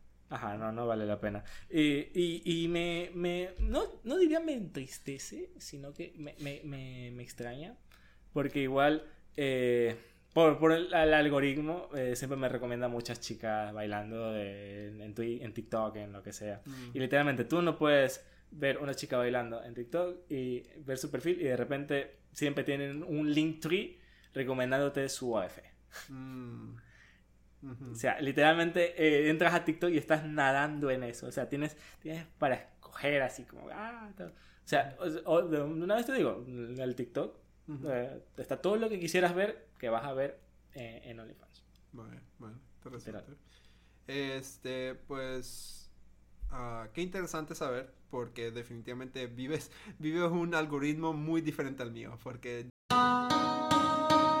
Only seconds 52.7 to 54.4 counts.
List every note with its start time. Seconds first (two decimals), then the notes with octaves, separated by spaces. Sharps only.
52.90 B3
53.30 D#4
53.71 D#4
54.10 D#4